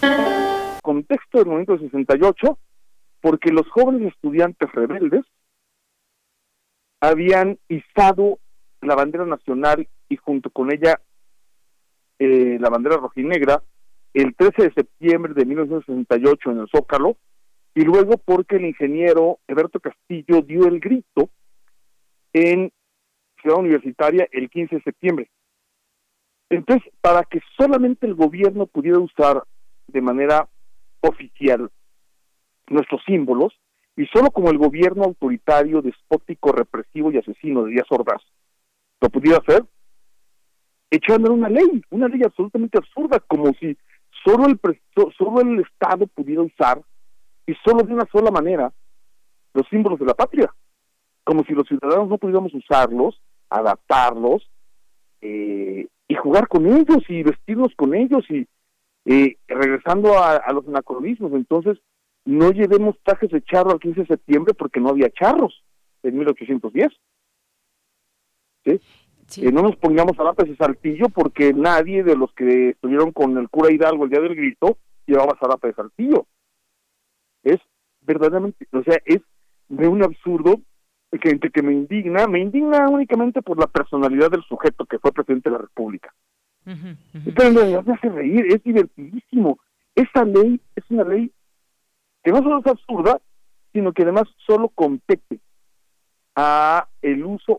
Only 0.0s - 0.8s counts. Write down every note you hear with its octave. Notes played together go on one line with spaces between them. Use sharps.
C#4
D4
A3
G4